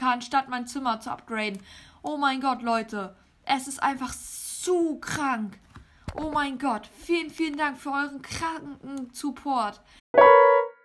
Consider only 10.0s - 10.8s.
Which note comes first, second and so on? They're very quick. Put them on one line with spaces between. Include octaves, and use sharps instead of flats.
B4 C#5 B5 A#4